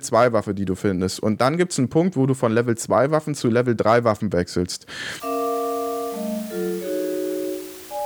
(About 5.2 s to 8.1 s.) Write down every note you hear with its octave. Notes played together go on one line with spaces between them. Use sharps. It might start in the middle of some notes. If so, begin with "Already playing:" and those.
C#4 A#4 E5 F5 D6
G3 A3 D#5
F#3 F4 A4
D#4 F#4 G#4 C#5
D5 G#5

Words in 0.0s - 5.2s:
2 Waffe, die du findest. Und dann gibt es einen Punkt, wo du von Level 2 Waffen zu Level 3 Waffen wechselst.